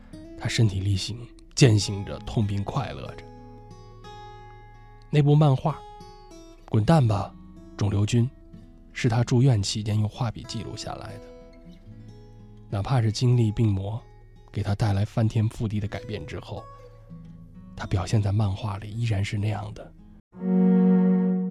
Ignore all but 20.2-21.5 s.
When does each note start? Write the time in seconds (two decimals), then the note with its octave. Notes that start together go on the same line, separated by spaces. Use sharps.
20.36 F#3 A#3